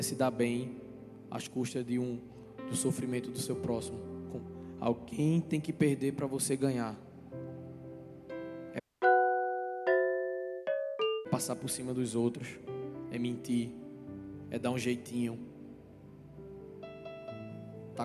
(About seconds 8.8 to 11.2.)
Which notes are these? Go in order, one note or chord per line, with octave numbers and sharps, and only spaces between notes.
F#4 B4 F#5 F#6
F#4 C5 E5 A6
C#5 D#5
A4 F7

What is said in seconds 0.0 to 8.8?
se dar bem às custas de um do sofrimento do seu próximo. Alguém tem que perder para você ganhar é